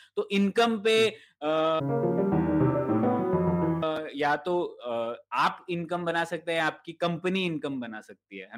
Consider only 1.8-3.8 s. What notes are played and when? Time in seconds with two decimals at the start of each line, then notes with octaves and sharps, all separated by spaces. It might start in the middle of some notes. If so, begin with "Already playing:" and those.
Already playing: C#3
1.89 A#3
2.03 F3
2.17 G3
2.32 E2
2.46 D#3
2.60 C3
2.75 D4
2.89 A2
3.03 B3
3.18 F#3
3.33 F2
3.47 F2
3.62 E3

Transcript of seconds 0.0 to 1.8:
तो इनकम पे अ,